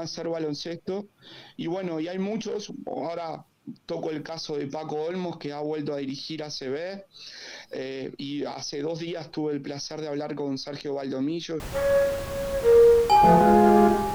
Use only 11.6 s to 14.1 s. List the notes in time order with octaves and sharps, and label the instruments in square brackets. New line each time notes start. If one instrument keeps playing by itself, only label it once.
[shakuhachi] C#5
A#4
[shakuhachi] G4 [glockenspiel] G#5
[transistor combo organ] F3 A3 [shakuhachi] B4
[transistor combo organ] G#3 F4
[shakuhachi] G4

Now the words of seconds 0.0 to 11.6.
de hacer baloncesto. Y bueno, y hay muchos, ahora toco el caso de Paco Olmos, que ha vuelto a dirigir ACB, eh, y hace dos días tuve el placer de hablar con Sergio Valdomillo,